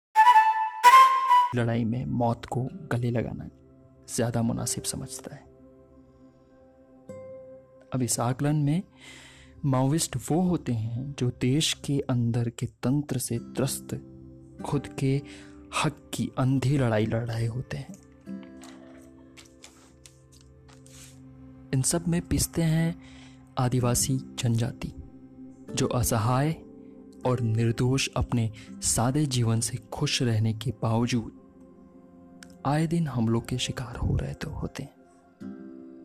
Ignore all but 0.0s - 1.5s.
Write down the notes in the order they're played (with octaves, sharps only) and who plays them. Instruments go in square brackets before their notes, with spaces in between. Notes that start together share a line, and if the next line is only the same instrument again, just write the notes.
[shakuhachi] A5
B5
A5
B5
C6
B5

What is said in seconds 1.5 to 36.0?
लड़ाई में मौत को गले लगाना ज़्यादा मुनासिब समझता है। अब इस आकलन में माओविस्ट वो होते हैं जो देश के अंदर के तंत्र से त्रस्त, खुद के हक की अंधी लड़ाई लड़ रहे होते हैं। इन सब में पिसते हैं आदिवासी जनजाति, जो असहाय और निर्दोष अपने सादे जीवन से खुश रहने के बावजूद आए दिन हमलों के शिकार हो रहे तो होते हैं।